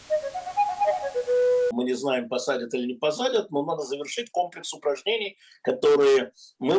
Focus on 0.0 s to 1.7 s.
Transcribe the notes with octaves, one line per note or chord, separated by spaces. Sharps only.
D#5
C#5
F#5
F#5
G#5
F#5
G#5
D#5
F#5
C#5
B4
B4